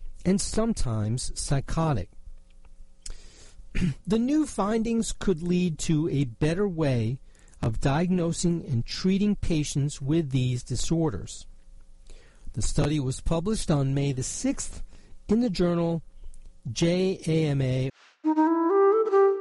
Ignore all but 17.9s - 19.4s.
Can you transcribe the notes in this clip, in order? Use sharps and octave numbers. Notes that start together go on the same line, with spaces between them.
D#4
D#4
E4
G4
A4
A4
G4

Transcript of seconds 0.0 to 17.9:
and sometimes psychotic. the new findings could lead to a better way of diagnosing and treating patients with these disorders. The study was published on May the 6th in the journal JAMA